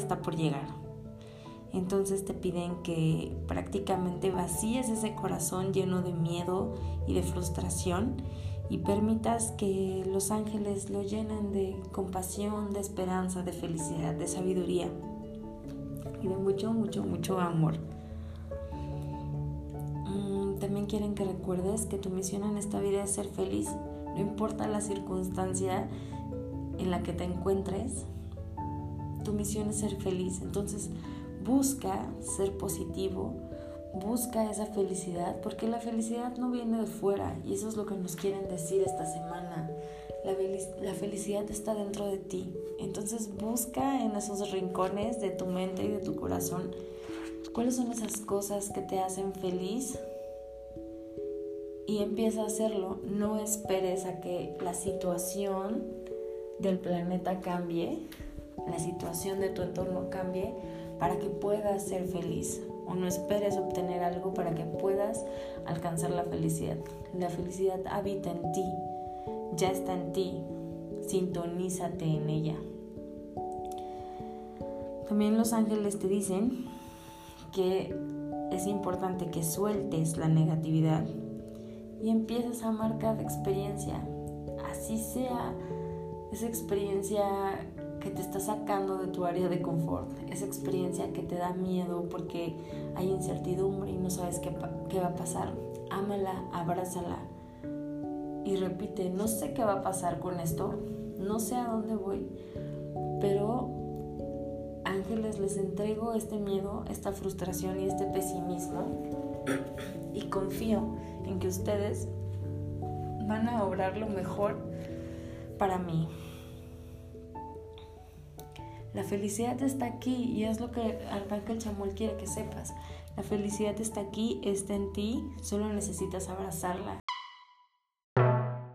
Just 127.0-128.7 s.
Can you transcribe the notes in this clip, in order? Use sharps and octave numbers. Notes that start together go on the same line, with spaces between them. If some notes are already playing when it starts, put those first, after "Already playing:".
B5
B2 A3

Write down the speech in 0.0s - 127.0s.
está por llegar. Entonces te piden que prácticamente vacíes ese corazón lleno de miedo y de frustración y permitas que los ángeles lo llenen de compasión, de esperanza, de felicidad, de sabiduría y de mucho, mucho, mucho amor. Mm, también quieren que recuerdes que tu misión en esta vida es ser feliz no importa la circunstancia en la que te encuentres, tu misión es ser feliz. Entonces busca ser positivo, busca esa felicidad, porque la felicidad no viene de fuera y eso es lo que nos quieren decir esta semana. La, la felicidad está dentro de ti. Entonces busca en esos rincones de tu mente y de tu corazón cuáles son esas cosas que te hacen feliz y empieza a hacerlo. No esperes a que la situación del planeta cambie, la situación de tu entorno cambie para que puedas ser feliz. O no esperes obtener algo para que puedas alcanzar la felicidad. La felicidad habita en ti, ya está en ti. Sintonízate en ella. También los ángeles te dicen que es importante que sueltes la negatividad y empiezas a amar cada experiencia, así sea esa experiencia que te está sacando de tu área de confort, esa experiencia que te da miedo porque hay incertidumbre y no sabes qué, qué va a pasar. Ámala, abrázala y repite, no sé qué va a pasar con esto, no sé a dónde voy, pero ángeles les entrego este miedo, esta frustración y este pesimismo y confío en que ustedes van a obrar lo mejor para mí. La felicidad está aquí y es lo que Arcángel Chamuel quiere que sepas. La felicidad está aquí, está en ti, solo necesitas abrazarla.